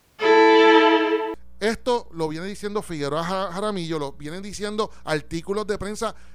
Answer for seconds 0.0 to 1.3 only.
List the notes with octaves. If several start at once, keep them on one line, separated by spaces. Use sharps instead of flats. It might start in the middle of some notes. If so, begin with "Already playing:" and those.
E4 A4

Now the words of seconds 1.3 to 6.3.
esto lo viene diciendo Figueroa Jaramillo, lo vienen diciendo artículos de prensa